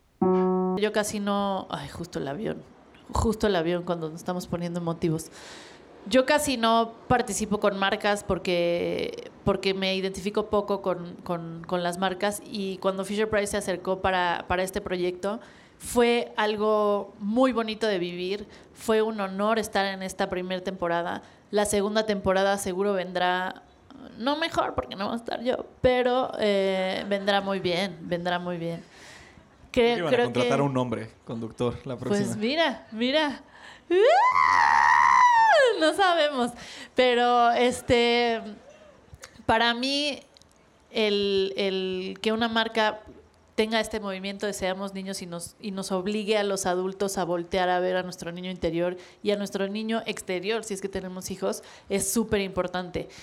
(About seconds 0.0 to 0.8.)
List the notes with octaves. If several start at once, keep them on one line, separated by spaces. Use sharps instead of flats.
F#3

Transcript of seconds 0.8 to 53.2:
Yo casi no. Ay, justo el avión. Justo el avión cuando nos estamos poniendo motivos. Yo casi no participo con marcas porque, porque me identifico poco con, con- con las marcas y cuando Fisher Price se acercó para, para este proyecto fue algo muy bonito de vivir, fue un honor estar en esta primera temporada. La segunda temporada seguro vendrá, no mejor porque no va a estar yo, pero eh, vendrá muy bien, vendrá muy bien. Iban a contratar que- a un hombre conductor la próxima. pues mira, mira. No sabemos. Pero este para mí el, el que una marca tenga este movimiento de seamos niños y nos, y nos obligue a los adultos a voltear a ver a nuestro niño interior y a nuestro niño exterior, si es que tenemos hijos, es súper importante.